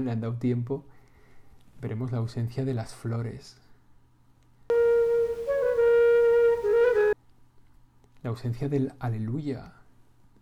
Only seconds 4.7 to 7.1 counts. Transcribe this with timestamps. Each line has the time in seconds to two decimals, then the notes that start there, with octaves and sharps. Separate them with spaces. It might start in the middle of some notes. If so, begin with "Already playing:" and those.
Already playing: A#4
5.47 C#5
5.62 B4
5.76 A#4
6.63 G#4
6.73 A#4
6.84 B4
6.94 G#4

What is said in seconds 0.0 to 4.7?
le han dado tiempo. Veremos la ausencia de las flores,